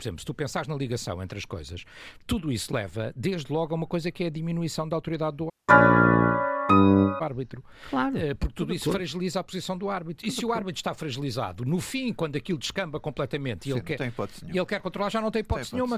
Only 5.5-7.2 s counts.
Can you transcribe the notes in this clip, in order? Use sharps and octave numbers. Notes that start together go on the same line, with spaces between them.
A#1 C#4 B4 D5
G2 D#6